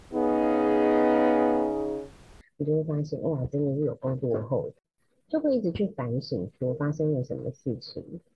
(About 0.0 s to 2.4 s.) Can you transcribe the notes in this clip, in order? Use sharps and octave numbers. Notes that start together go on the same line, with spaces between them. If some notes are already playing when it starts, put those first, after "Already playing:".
C#3 B3 D#4 G#4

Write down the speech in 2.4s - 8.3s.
你就会发现哇，真的是有够落后的，就会一直去反省说发生了什么事情，